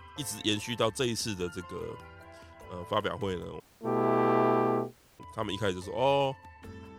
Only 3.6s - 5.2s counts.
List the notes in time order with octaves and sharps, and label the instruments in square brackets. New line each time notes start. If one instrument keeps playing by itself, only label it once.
[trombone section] B2 A3 E4 G4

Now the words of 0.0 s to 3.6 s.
一直延续到这一次的这个呃发表会呢，